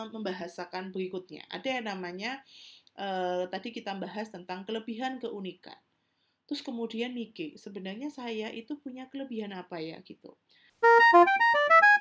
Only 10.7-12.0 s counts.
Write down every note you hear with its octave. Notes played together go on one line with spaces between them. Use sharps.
A#4
A#5
F4
G5
A#5
D5
E5
G#5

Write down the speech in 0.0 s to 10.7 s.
membahasakan berikutnya. Ada yang namanya uh, tadi kita bahas tentang kelebihan keunikan. Terus kemudian mikir, sebenarnya saya itu punya kelebihan apa ya gitu.